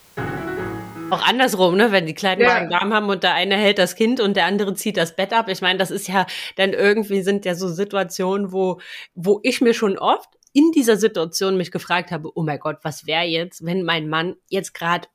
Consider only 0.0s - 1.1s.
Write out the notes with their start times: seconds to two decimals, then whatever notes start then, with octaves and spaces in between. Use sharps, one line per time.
0.17 F#1 E2 D3 F#3 G#4
0.27 F#4
0.37 E4
0.47 F#4
0.57 A1 A2 F#3 G#4
0.95 E3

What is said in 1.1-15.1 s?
auch andersrum, ne? Wenn die kleinen Ja. Magen-Darm haben und der eine hält das Kind und der andere zieht das Bett ab. Ich meine, das ist ja dann irgendwie sind ja so Situationen, wo, wo ich mir schon oft in dieser Situation mich gefragt habe, oh mein Gott, was wäre jetzt, wenn mein Mann jetzt gerade